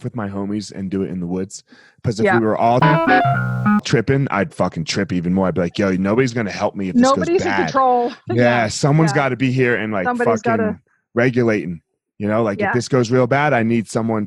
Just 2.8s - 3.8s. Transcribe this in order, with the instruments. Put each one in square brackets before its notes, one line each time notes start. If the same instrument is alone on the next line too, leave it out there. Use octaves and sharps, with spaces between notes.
[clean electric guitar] D#3 E3 D4 D#4 A4 B5
E4
C4 D4 F#4 G#4 C5 F#5
C3 F5
B1
G#3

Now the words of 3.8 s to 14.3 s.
tripping, I'd fucking trip even more. I'd be like, "Yo, nobody's gonna help me if nobody's in control." Yeah, yeah. someone's yeah. got to be here and like somebody's fucking gotta... regulating. You know, like if this goes real bad, I need someone